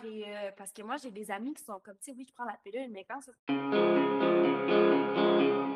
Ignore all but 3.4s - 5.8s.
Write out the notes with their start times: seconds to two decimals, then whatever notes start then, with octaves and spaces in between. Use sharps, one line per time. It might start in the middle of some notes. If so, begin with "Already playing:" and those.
3.49 C#3
3.72 F3 G#3
3.96 C#3
4.20 F3 G#3
4.45 C#3
4.68 F3 G#3
4.92 C#3
5.16 F3 G#3
5.40 C#3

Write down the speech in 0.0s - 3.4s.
Et, euh, parce que moi, j'ai des amis qui sont comme, tu sais, oui, je prends la pilule, mais quand,